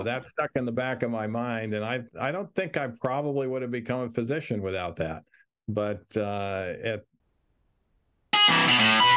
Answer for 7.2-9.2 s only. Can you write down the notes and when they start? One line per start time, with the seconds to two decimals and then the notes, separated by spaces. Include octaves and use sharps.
8.34 G#4
8.48 C2 E3
8.68 B2
8.79 A2
9.00 B2 B5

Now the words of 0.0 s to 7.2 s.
wow. that stuck in the back of my mind. And I, I don't think I probably would have become a physician without that. But uh, at